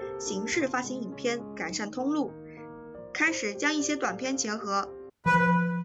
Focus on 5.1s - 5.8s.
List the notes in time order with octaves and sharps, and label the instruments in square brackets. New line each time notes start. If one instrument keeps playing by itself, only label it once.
[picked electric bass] F3 [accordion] B4